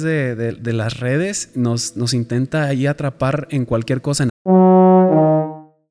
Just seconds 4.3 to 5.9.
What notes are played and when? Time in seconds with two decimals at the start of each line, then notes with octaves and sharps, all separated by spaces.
4.47 F#3
5.10 D#3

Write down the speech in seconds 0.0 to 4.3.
de, las redes, nos, nos, intenta ahí atrapar en cualquier cosa, en